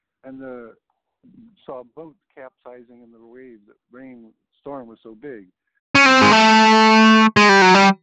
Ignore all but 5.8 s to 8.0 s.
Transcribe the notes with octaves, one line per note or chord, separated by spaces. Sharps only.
C#4
C4
G#3
A3
G#3
G3
F#3
G3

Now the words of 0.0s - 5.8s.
and the saw boats capsizing in the waves. The rain storm was so big.